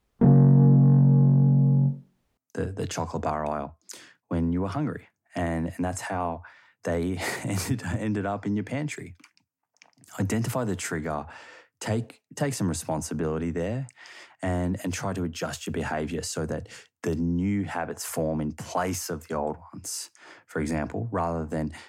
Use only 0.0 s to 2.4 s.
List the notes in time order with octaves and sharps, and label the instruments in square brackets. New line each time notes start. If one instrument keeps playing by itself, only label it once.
[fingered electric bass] C#3 F#3 A#3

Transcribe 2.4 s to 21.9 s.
the, the chocolate bar aisle, when you were hungry. And, and that's how they ended, ended up in your pantry. Identify the trigger, take, take some responsibility there, and, and try to adjust your behavior so that the new habits form in place of the old ones. For example, rather than